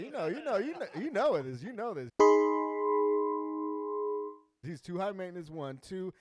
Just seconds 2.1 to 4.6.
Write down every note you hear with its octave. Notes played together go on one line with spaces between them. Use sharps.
D#4 G#4 B5 C6